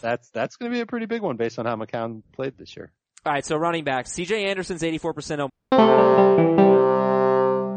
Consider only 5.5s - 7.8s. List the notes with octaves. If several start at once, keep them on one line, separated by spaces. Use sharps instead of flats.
C4
C3 A3
G3
G3
E3
C3 G3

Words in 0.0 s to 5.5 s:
That's that's going to be a pretty big one based on how McCown played this year. All right, so running back, CJ Anderson's 84% on.